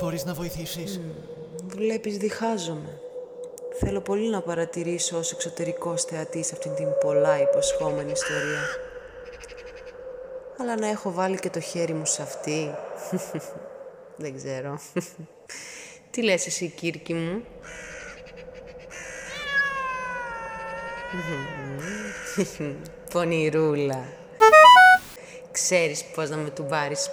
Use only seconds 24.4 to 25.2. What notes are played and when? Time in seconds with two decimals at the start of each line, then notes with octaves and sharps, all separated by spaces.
24.41 A4
24.52 D#5
24.64 B5
24.76 F#5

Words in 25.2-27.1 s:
Ξέρεις πώς να με του πάρεις